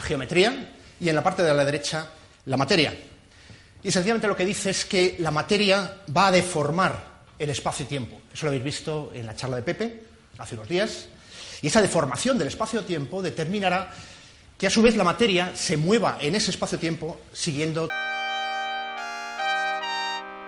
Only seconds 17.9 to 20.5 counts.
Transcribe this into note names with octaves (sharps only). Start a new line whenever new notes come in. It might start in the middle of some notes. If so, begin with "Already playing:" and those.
Already playing: A#3 D4 G4 D#5 G5
F5 G#5
G3 C4 D#4 G4 D#5 G5
G5 A#5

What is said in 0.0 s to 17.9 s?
geometría y en la parte de la derecha la materia. Y sencillamente lo que dice es que la materia va a deformar el espacio-tiempo. Eso lo habéis visto en la charla de Pepe hace unos días. Y esa deformación del espacio-tiempo determinará que a su vez la materia se mueva en ese espacio-tiempo siguiendo